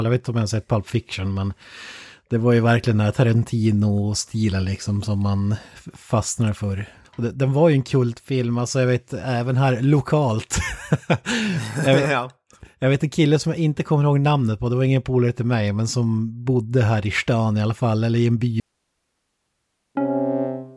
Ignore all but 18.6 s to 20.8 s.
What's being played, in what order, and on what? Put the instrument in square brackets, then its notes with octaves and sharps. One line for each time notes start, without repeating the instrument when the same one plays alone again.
[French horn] C3 [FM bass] C#4